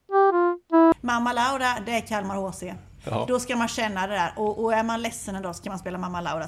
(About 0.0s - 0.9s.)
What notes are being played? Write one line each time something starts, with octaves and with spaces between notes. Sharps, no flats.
G4
F4
E4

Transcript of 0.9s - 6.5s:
Mamma Laura, det är Kalmar HC. Ja. Då ska man känna det där. Och, och är man ledsen en dag så kan man spela Mamma Laura